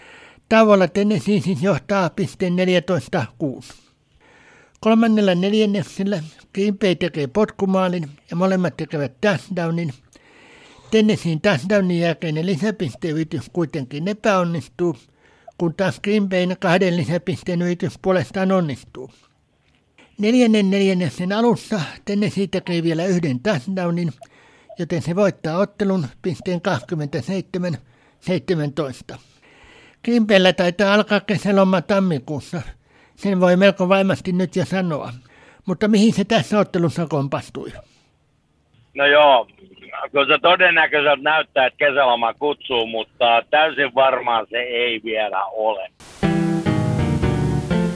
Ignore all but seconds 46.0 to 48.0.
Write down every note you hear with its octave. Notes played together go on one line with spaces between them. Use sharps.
E3 G3
G#2 B2 D#3 G#3
C2 F2 D3 A#3
C#2 A#2 D3 F#3
F3 G3 A3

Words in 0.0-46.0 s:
Tauolla Tennessee siis johtaa pisteen 14-6. Kolmannella neljänneksellä Bay tekee potkumaalin ja molemmat tekevät touchdownin. Tennesseein touchdownin jälkeinen lisäpisteyritys kuitenkin epäonnistuu, kun taas Bayn kahden lisäpisteen yritys puolestaan onnistuu. Neljännen neljänneksen alussa Tennessee tekee vielä yhden touchdownin, joten se voittaa ottelun pisteen 27-17. Green Bayllä taitaa alkaa kesäloma tammikuussa. Sen voi melko vaimasti nyt jo sanoa. Mutta mihin se tässä ottelussa kompastui? No joo, kun se todennäköisesti näyttää, että kesäloma kutsuu, mutta täysin varmaan se ei vielä ole.